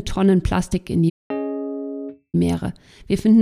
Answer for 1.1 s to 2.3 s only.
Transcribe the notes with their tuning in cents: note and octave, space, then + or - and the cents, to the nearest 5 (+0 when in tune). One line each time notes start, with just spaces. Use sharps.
C#4 +0 G#4 +0 D#5 +0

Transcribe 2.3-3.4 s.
Meere. Wir finden